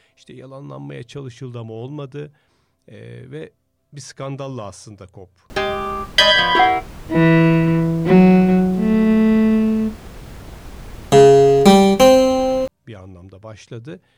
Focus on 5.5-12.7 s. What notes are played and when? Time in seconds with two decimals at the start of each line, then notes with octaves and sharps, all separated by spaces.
5.56 G#3 G4
6.18 G#3 D5 D#5 B5 G6 G#6
6.35 F3 B3
6.55 E4 G4 A#4 F#5
7.12 E3
8.06 F#3
8.78 A3
11.12 C#3
11.66 G3
12.00 C4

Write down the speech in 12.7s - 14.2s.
bir anlamda başladı.